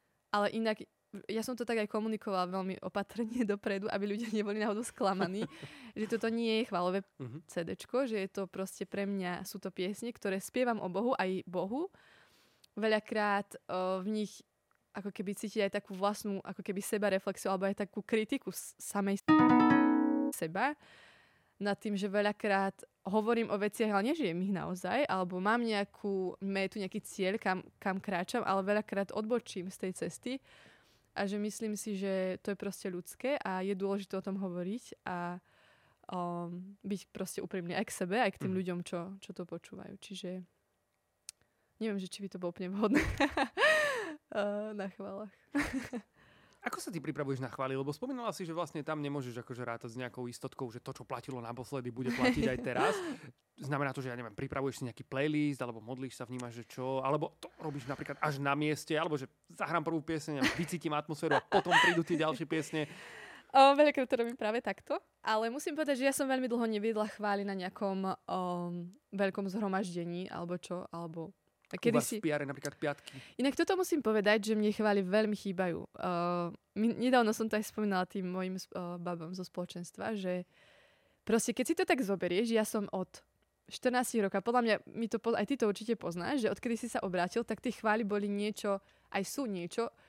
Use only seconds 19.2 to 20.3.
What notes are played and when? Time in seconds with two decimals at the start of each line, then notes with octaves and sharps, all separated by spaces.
19.28 D#4
19.39 B3
19.49 B3
19.60 A4
19.70 C#4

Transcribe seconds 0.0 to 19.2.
ale inak ja som to tak aj komunikovala veľmi opatrne dopredu, aby ľudia neboli náhodou sklamaní, že toto nie je chválové mm-hmm. CDčko, že je to proste pre mňa, sú to piesne, ktoré spievam o Bohu, aj Bohu. Veľakrát o, v nich ako keby cítiť aj takú vlastnú ako keby seba reflexiu alebo aj takú kritiku samej